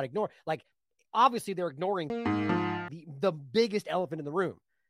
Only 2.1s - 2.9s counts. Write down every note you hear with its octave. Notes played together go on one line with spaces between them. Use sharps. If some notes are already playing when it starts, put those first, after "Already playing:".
Already playing: A#3
G#2
F3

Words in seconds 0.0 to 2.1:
ignored. Like obviously they're ignoring